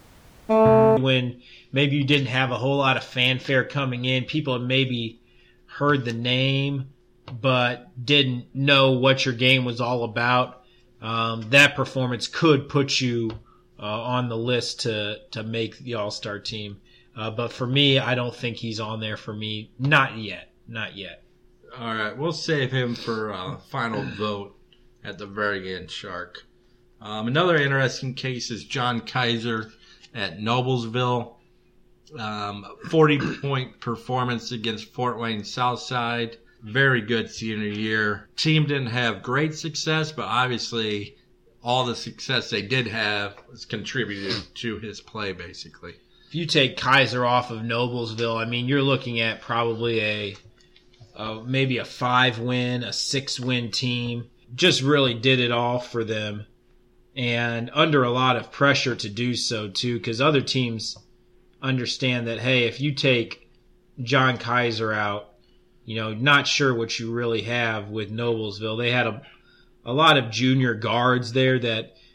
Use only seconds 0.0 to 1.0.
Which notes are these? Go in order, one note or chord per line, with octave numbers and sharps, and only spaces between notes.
A3
C3